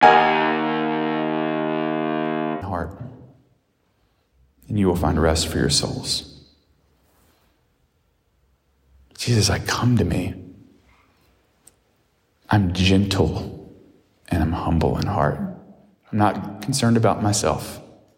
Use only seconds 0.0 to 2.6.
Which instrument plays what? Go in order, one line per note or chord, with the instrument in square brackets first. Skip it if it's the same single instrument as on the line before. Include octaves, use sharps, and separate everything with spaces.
[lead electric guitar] D#2 [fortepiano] A#4 D#5 G#5 [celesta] F#5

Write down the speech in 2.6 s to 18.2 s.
heart, and you will find rest for your souls. Jesus, I come to me. I'm gentle and I'm humble in heart. I'm not concerned about myself,